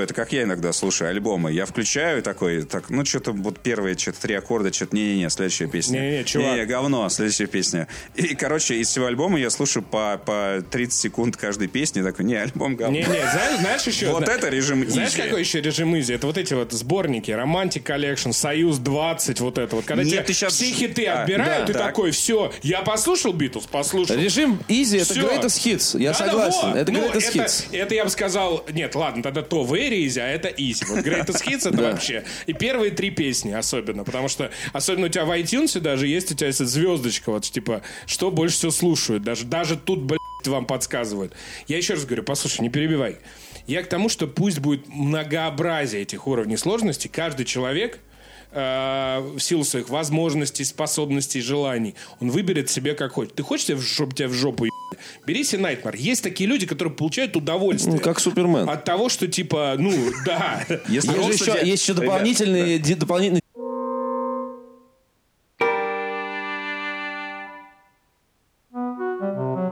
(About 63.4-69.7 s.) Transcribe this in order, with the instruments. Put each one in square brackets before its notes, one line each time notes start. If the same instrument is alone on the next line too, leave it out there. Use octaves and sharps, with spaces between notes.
[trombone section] B3 A#4 C5
[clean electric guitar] G3 [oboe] D4 [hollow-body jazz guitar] A#4
[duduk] B3
F#4
G3
C3
F#3